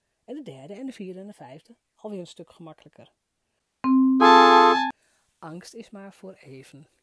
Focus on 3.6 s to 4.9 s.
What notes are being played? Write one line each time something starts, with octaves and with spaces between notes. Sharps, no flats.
C4
F4 G#4 A4 G#5 A5